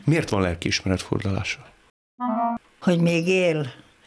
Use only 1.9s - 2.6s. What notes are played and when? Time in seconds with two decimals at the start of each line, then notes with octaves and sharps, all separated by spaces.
2.20 B3
2.27 A3
2.35 A#3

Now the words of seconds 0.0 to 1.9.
Miért van lelkiismeret furdalása?